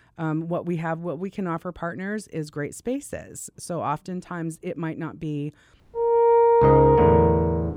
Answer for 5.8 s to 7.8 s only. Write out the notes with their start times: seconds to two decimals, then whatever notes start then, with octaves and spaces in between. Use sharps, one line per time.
5.97 A#4
6.62 C#2 G#2 D#5
6.98 E2 A2 D3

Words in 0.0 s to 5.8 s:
um, what we have. What we can offer partners is great spaces. So oftentimes it might not be